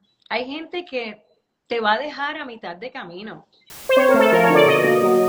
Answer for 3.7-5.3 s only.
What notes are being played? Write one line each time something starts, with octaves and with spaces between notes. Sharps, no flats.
C5
C4 C#5
A#4
A3
A4
F3 A#4
C#5
D3
D5
B2 D#5
A#3
F#3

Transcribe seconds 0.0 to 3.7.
hay gente que te va a dejar a mitad de camino.